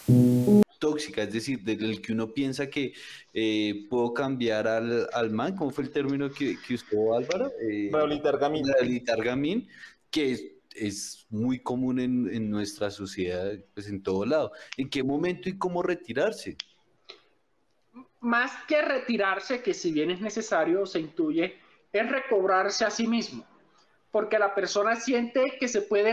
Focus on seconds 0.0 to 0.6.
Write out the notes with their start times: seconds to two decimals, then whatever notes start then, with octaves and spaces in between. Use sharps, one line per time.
0.08 B2
0.47 G#3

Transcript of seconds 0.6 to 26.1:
tóxica, es decir, del que uno piensa que eh, puedo cambiar al, al, man, ¿cómo fue el término que, que usó Álvaro? Eh, Rehabilitar gamín. que es, es muy común en, en, nuestra sociedad, pues en todo lado. ¿En qué momento y cómo retirarse? Más que retirarse, que si bien es necesario, se intuye, es recobrarse a sí mismo porque la persona siente que se puede